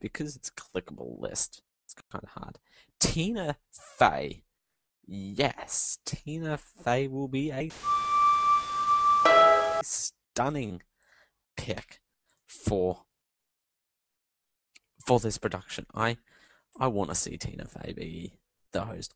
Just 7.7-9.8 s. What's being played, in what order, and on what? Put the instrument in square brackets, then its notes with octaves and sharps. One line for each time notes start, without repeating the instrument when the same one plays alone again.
[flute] D6
[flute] G#4 [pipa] E5